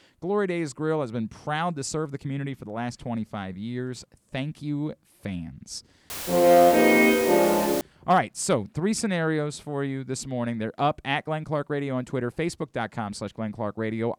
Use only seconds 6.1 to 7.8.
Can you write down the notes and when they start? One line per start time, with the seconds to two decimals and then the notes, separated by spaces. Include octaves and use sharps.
6.29 F2 F3
6.72 C3 A#3 D#4 G4 A#4 B4
7.27 F3 G#3 C#4 D4 F4